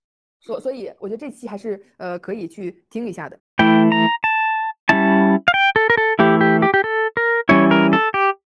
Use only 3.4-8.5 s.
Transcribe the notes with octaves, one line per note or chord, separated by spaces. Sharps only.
E3 A3 E4 G5
A#5
A5
G3 C#4 E4 A5
F5
G5
A4
A#4
A4
E3 A3 E4 G4
G4
G4
G4
A4
A#4
E3 G3 C#4 E4 C#5
A#4
A4
G4